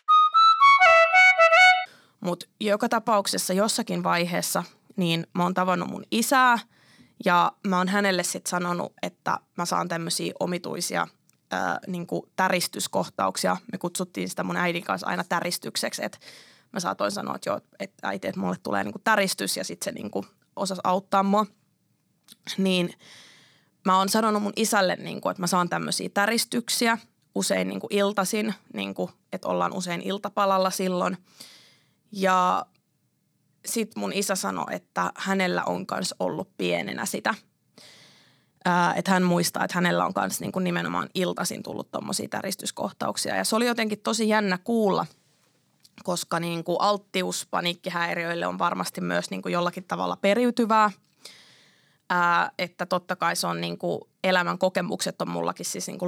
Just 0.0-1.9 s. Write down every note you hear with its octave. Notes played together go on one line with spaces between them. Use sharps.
D#6
E6
C#6
F#5
E5
F#5
E5
E5
F#5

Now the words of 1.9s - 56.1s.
Mutta joka tapauksessa jossakin vaiheessa niin mä oon tavannut mun isää ja mä oon hänelle sitten sanonut, että mä saan tämmöisiä omituisia ää, niin kuin täristyskohtauksia. Me kutsuttiin sitä mun äidin kanssa aina täristykseksi, että mä saatoin sanoa, että joo, että äiti, että mulle tulee niin kuin täristys ja sitten se niin kuin osasi auttaa mua. Niin mä oon sanonut mun isälle, niin kuin, että mä saan tämmöisiä täristyksiä usein niin kuin iltasin, niin kuin, että ollaan usein iltapalalla silloin. Ja sitten mun isä sanoi, että hänellä on myös ollut pienenä sitä. Että hän muistaa, että hänellä on myös niin nimenomaan iltasin tullut tuommoisia täristyskohtauksia. Ja se oli jotenkin tosi jännä kuulla– koska niin kuin alttius paniikkihäiriöille on varmasti myös niin kuin jollakin tavalla periytyvää. Ää, että totta kai se on niin kuin elämän kokemukset on mullakin siis niin kuin